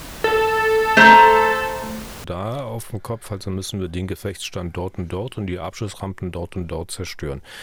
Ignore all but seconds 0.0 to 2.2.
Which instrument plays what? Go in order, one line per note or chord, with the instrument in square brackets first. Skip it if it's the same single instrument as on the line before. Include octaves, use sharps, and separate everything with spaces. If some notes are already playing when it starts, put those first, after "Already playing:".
[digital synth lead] A4
[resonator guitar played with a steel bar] A3 C5 A#5